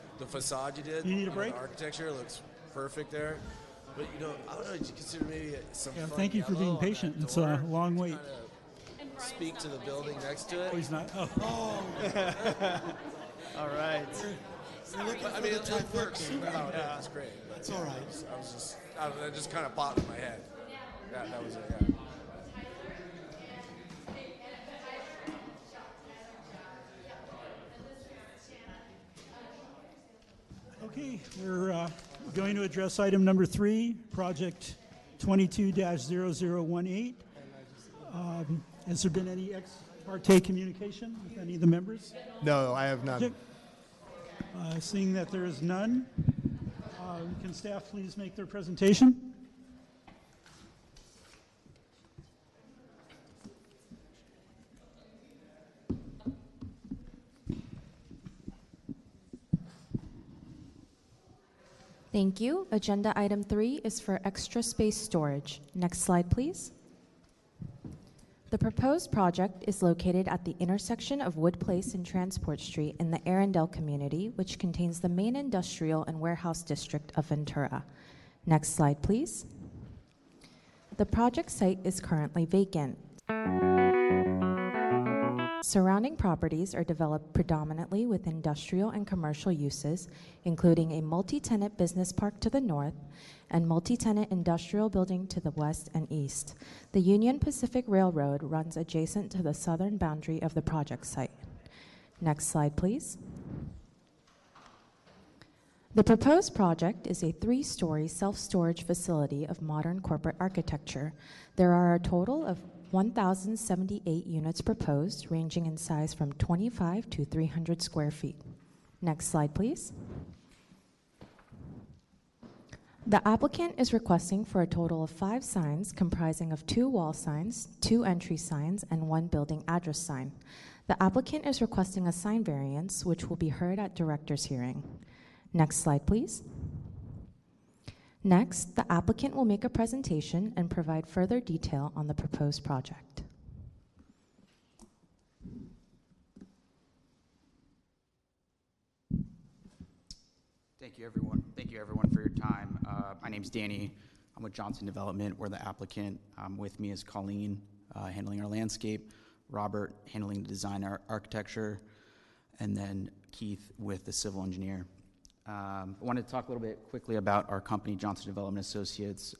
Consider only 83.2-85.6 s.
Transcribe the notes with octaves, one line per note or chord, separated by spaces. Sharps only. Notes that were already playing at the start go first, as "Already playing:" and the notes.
A3
F#2 F#4
F#2
B3
B3
F#2
F#2
F#3
B3
A3 F#4
B2
A3 C#4
B2
E4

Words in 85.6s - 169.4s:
Surrounding properties are developed predominantly with industrial and commercial uses, including a multi tenant business park to the north and multi tenant industrial building to the west and east. The Union Pacific Railroad runs adjacent to the southern boundary of the project site. Next slide, please. The proposed project is a three story self storage facility of modern corporate architecture. There are a total of 1,078 units proposed, ranging in size from 25 to 300 square feet. Next slide, please. The applicant is requesting for a total of five signs comprising of two wall signs, two entry signs, and one building address sign. The applicant is requesting a sign variance, which will be heard at director's hearing. Next slide, please. Next, the applicant will make a presentation and provide further detail on the proposed project. Thank you, everyone. Thank you, everyone, for your time. Uh, my name's Danny. I'm with Johnson Development. We're the applicant. Um, with me is Colleen, uh, handling our landscape. Robert handling the design ar- architecture, and then Keith with the civil engineer. Um, I wanted to talk a little bit quickly about our company, Johnson Development Associates,